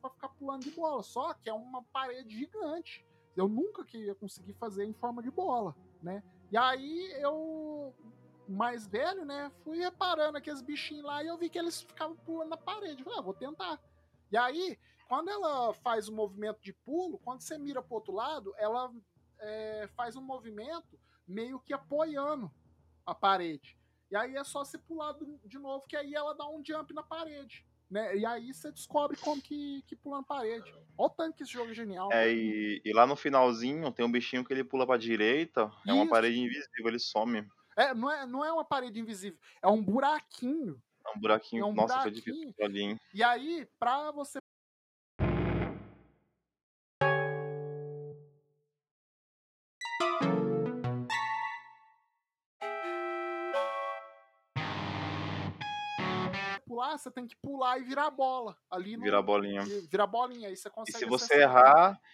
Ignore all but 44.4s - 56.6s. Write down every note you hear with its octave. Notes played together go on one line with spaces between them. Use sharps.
B1 G#2 D3 F3
D3 G4 C#5 G#5
A#5 B6
F4 E5 B5 D6 D#6
C#3 E3 F#3 A#3 A4
B3
B2
A5 A#5 C#6 B6
G#4 E5 G5 G#5
F4
C#5 A5 C#6
G2 D#3
G#5
D2 F#3
G3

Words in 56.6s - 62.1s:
pular, você tem que pular e virar a bola. Ali no, virar bolinha. Virar bolinha, aí você consegue. E se você errar,